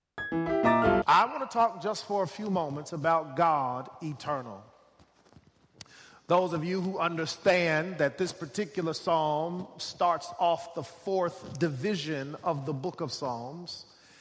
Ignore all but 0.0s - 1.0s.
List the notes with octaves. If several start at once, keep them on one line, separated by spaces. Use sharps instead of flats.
G#6
E3
E4 G4
A#2 D#5 E5 A#5 D6 A6
B1 G3 F4 A4 E5 F6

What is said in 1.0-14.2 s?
I want to talk just for a few moments about God eternal. Those of you who understand that this particular psalm starts off the fourth division of the book of Psalms,